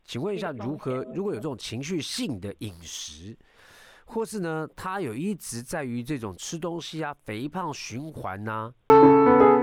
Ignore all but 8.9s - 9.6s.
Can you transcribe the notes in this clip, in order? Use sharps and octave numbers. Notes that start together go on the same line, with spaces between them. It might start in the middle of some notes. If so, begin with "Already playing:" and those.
Already playing: C#3 A4
C#3
B3
G#4